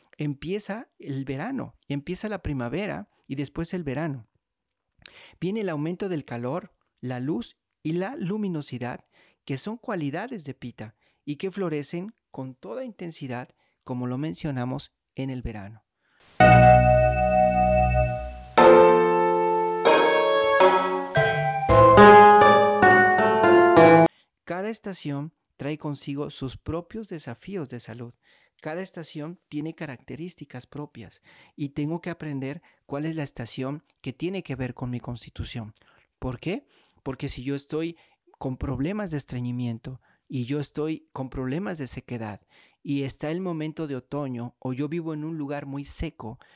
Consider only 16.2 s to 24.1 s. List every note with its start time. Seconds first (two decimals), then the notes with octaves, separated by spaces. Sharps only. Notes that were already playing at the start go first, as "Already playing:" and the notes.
16.40 B1 D#5 F#5 E7
18.58 F3 B3 A4 C5 A5
19.85 D#3 D#4 A#4 C#5
20.60 F#3 C#4
21.15 D3 E5 G5 G6
21.69 C#2 A2 E3 C5 C6
21.97 G#3
22.41 D5
22.82 F#4
23.18 A3
23.43 F4
23.77 E3